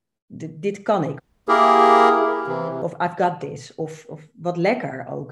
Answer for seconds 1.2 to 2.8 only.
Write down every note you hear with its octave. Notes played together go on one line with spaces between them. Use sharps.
A#3 E4 G4 G#4 A#4
C3 E3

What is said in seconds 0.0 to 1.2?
dit, dit kan ik.